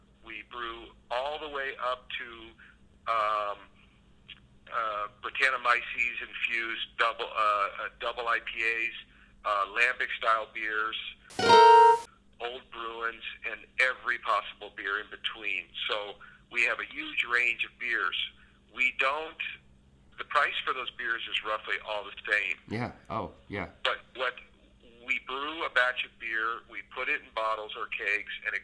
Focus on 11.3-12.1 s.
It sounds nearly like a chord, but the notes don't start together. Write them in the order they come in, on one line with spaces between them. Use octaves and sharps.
F#5 A#4 C5 A#5 A4